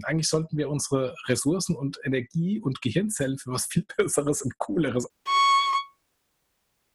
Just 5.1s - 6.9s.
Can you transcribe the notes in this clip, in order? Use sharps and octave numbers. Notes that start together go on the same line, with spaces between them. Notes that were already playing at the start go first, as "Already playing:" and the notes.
C#6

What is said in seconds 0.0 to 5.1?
Eigentlich sollten wir unsere Ressourcen und Energie und Gehirnzellen für was viel Besseres und Cooleres